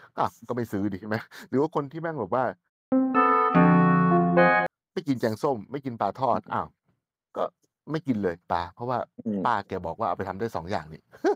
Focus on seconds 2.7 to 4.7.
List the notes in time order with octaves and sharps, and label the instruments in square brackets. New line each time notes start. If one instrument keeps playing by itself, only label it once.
[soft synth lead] C4
[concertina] B3 A4 [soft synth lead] E6
[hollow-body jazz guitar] F2 [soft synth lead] D3 [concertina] F#4
[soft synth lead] F4
[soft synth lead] C5 [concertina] D#5 F#5 G#5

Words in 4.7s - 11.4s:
ไม่กินแกงส้ม ไม่กินปลาทอดอ้าวก็ไม่กินเลยปลาเพราะว่าอืมป้าแกบอกว่าเอาไปทำได้สองอย่างนี่